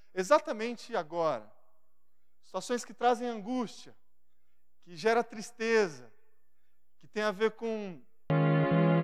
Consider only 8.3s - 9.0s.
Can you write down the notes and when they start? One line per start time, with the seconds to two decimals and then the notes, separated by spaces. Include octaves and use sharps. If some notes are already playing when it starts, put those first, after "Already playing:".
Already playing: D#3 G#3 C#4 F4
8.71 E3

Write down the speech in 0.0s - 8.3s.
exatamente agora. Situações que trazem angústia, que gera tristeza, que tem a ver com